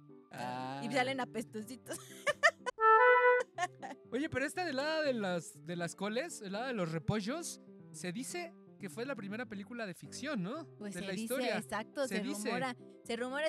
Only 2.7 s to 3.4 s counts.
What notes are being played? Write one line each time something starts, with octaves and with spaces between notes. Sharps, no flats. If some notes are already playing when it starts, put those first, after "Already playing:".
A4
B4
B4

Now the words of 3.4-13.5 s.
Oye, pero esta del hada de las, de las coles, el hada de los repollos, se dice que fue la primera película de ficción, ¿no? Pues de se la dice, historia. exacto, Se se, dice. Se rumora.